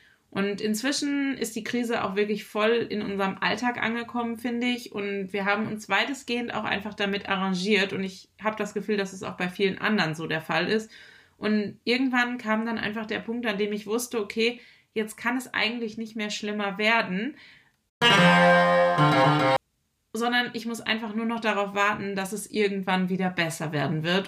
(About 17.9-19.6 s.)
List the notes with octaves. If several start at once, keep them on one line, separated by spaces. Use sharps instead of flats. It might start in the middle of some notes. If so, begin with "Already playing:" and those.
A#3
G3
F2 F3
D3
C3
D3
C3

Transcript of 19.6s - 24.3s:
sondern ich muss einfach nur noch darauf warten, dass es irgendwann wieder besser werden wird.